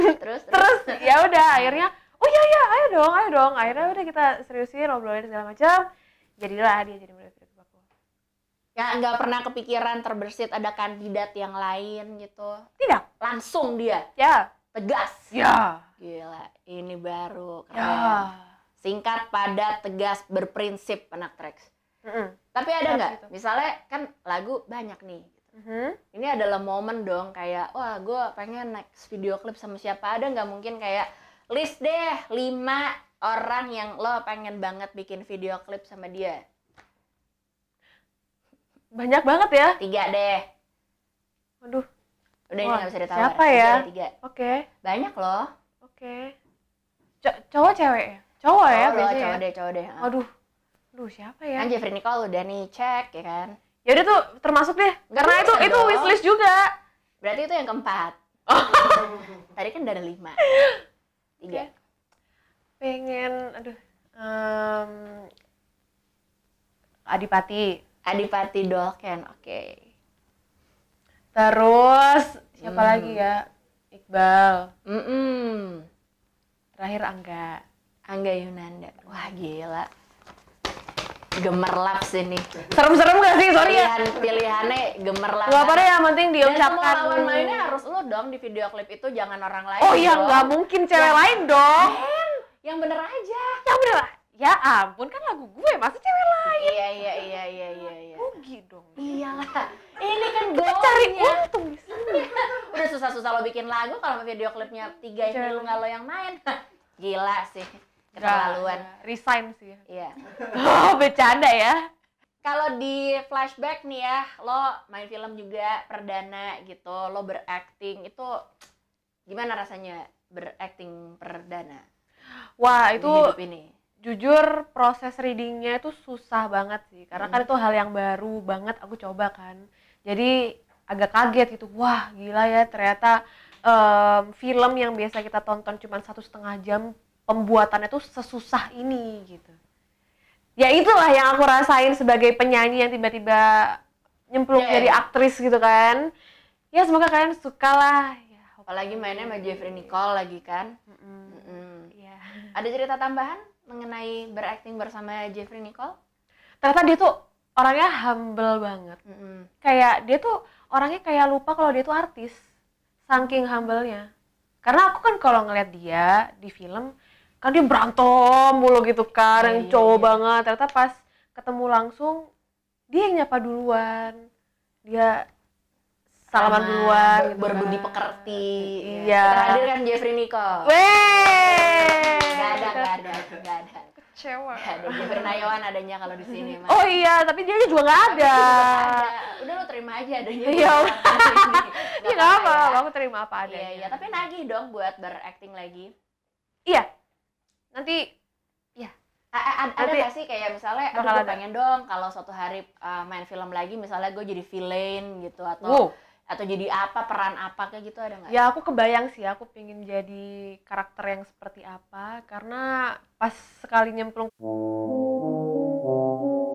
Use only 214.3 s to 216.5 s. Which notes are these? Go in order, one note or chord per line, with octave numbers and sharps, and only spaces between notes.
A2
C4
D#3
C#4
C3
C#4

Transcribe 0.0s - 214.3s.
Terus terus ya udah akhirnya oh iya iya ayo dong ayo dong akhirnya udah kita seriusin ngobrolin segala macam jadilah dia jadi model video klip aku ya nggak pernah kepikiran terbersit ada kandidat yang lain gitu. tidak Langsung dia ya tegas. ya Gila, ini baru keren. ya Singkat, padat, tegas, berprinsip anak tracks. Mm-mm. Tapi ada Harus nggak? gitu. Misalnya kan lagu banyak nih. Mhm. Ini adalah momen dong kayak wah gue pengen next video klip sama siapa ada nggak mungkin kayak list deh lima orang yang lo pengen banget bikin video klip sama dia. Banyak banget ya. Tiga deh. Waduh. Udah ini nggak bisa ditawar. siapa ya? Tiga. Oke. Banyak loh. Oke. Co- cowok cewek ya? Cowok ya Cowok biasanya. cowok ya? deh, cowok deh. Waduh. Aduh, siapa ya? Kan Jeffrey Nicole udah nih cek ya kan. Ya udah tuh termasuk deh. Karena itu itu dong. wishlist juga. Berarti itu yang keempat. Tadi kan ada lima. Tiga. Pengen aduh. em, Adipati. Adipati Dolken, oke. Terus siapa Hmm. lagi ya? Iqbal. Mm-mm. Terakhir Angga. Angga Yunanda. Wah gila. Gemerlap sini. Serem-serem gak sih? Sorry ya. Pilihan pilihannya gemerlap. Gak apa deh yang penting Dan semua diucapkan. lawan mainnya harus lu dong di video klip itu jangan orang lain. Oh iya nggak mungkin cewek Ya. lain dong. Men, yang bener aja. Ya bener. Ya ampun kan lagu gue masa cewek lain. Iya iya iya iya iya iya. Rugi dong. Iyalah. Ini kan Kita cari goalnya. untung di sini. Udah susah-susah lo bikin lagu kalau video klipnya tiga ini Cewek. lu nggak lo yang main. Gila sih. Keterlaluan. Resign sih. Iya. Oh, bercanda ya. Kalau di flashback nih ya, lo main film juga perdana gitu, lo berakting itu gimana rasanya berakting perdana Wah, itu ini? jujur proses readingnya itu susah banget sih. Karena kan itu hal yang baru banget aku coba kan. Jadi agak kaget gitu. Wah, gila ya ternyata em, film yang biasa kita tonton cuma satu setengah jam pembuatannya tuh sesusah ini gitu. Ya itulah yang aku rasain sebagai penyanyi yang tiba-tiba nyemplung Ya, jadi ya. aktris gitu kan. Ya semoga kalian suka lah. Ya, Apalagi mainnya sama Jeffrey Nicole lagi kan? mm-mm. Mm-mm. Iya. Ada cerita tambahan mengenai berakting bersama Jeffrey Nicole? Ternyata dia tuh orangnya humble banget. Mm-mm. kayak dia tuh orangnya kayak lupa kalau dia tuh artis saking humble-nya karena aku kan kalau ngeliat dia di film kan dia berantem mulu gitu kan Iya, yang iya, cowok iya. banget ternyata pas ketemu langsung dia yang nyapa duluan dia salaman duluan gitu berbudi kan. pekerti. Iya. Terhadir kan Jeffrey Nicole. Weh Gak ada, gak ada, gak ada. Kecewa Gak ada Jeffrey Nayawan adanya kalau di sini mah. oh iya tapi dia juga nggak ada juga nggak ada. Udah lo terima aja adanya. Iya. Nggak Iya nggak apa, ya. aku terima apa Iya, adanya. iya. Tapi nagih dong buat berakting lagi. Iya. Nanti ya. A- a- ada nggak sih kayak misalnya, aduh gue pengen dong kalau suatu hari uh, main film lagi, misalnya gue jadi villain gitu atau Wow. Atau jadi apa peran apa kayak gitu ada nggak? Ya aku kebayang sih aku pengen jadi karakter yang seperti apa karena pas sekali nyemplung